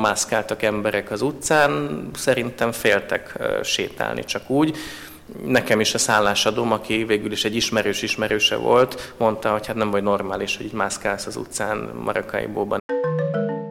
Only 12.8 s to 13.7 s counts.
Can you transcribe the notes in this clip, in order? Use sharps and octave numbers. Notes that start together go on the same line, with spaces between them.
C#4 B4
D#3 B4
F3 C#5
G#3 A#4
C#4